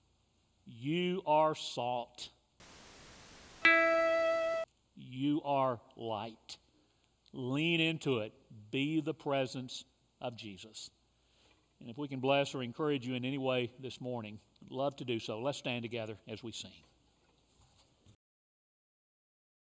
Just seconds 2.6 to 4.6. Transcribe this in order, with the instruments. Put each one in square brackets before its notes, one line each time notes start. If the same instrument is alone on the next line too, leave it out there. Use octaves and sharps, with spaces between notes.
[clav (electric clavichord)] E4 [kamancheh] E5